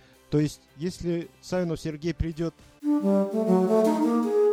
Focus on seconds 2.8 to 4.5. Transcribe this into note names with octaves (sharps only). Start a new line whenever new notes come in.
D4
G3
A3
F#3
A3
D#4
A#3
G#4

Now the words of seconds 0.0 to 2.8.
То есть, если Савинов Сергей придет